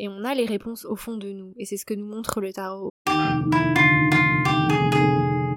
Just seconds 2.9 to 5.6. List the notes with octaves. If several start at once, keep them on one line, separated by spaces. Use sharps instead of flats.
D#2 G4
F1
D#2
E4
F1
D3 F4
D#2
F1 F4
F1
D#2 G4
F1
G#4
F1
G#4
F1
F1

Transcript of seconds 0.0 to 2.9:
Et on a les réponses au fond de nous. Et c'est ce que nous montre le tarot.